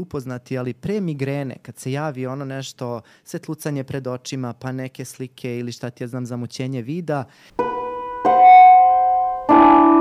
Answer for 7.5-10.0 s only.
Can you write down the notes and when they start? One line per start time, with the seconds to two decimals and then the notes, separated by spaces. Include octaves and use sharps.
7.59 B4
8.25 C5 F#5
9.49 D4 E4 G#5